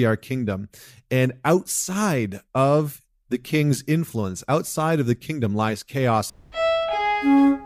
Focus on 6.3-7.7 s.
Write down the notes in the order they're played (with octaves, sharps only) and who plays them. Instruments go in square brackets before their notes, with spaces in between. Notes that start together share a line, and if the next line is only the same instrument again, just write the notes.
[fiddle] E5
G#4 G#5
[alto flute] C#4